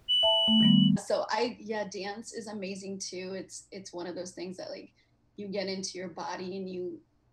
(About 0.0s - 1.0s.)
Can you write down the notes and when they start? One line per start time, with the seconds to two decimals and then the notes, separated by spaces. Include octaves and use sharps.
0.09 F#7
0.23 E5 A5
0.48 A3
0.61 D#3 G3 B3